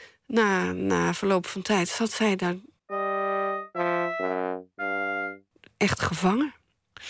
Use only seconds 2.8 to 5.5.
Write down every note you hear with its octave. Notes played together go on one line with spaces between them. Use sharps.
G3 D#5
F3 E5
F#2
G2 F5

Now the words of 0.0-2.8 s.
na, na verloop van tijd, zat zij daar